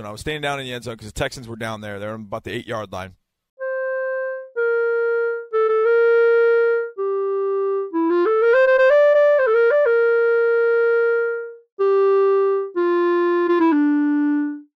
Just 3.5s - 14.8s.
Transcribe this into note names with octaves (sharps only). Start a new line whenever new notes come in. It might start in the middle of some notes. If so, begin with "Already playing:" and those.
C5
A#4
A4
A4
A#4
G4
E4
F4
A4
A#4
C5
C5
C5
D5
D5
C5
A4
A#4
D5
A#4
G4
F4
F4
E4
D4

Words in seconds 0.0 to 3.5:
I was standing down in the end zone because the Texans were down there. They're about the eight yard line,